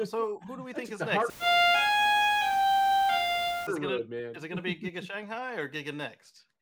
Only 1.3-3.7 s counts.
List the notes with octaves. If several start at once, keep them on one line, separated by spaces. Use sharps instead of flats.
F5
G#5
G5
F5